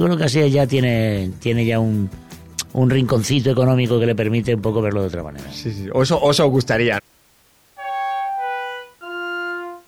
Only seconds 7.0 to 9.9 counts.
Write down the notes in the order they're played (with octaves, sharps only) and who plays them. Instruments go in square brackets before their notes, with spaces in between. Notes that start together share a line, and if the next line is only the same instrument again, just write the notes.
[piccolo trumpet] C#5 [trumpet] G5
[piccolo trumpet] B4
[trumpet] F4 [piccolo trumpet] F6